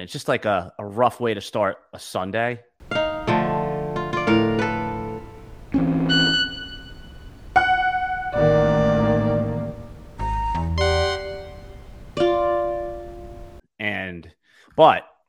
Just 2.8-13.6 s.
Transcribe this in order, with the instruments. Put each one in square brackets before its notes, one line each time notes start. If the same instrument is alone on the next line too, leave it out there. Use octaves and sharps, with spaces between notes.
[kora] D#4 F5
D3 F3 A3
F4
F4 D5
A2 A#4 F5
A4 B4
[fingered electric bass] E3 C4 C#4
[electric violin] F#6
[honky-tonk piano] F#5 F#6
[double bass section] A1 D#3 A#3 [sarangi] D5
[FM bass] G#1 [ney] A#5
[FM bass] E2
[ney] G4 [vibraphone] D5 [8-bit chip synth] F#5 C6
[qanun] F4 D5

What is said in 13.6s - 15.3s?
And, but